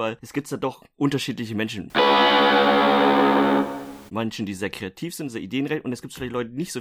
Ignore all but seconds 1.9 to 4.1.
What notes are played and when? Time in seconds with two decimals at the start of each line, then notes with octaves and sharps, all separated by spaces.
1.96 C#2 B4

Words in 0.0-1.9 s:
Weil es gibt ja doch unterschiedliche Menschen.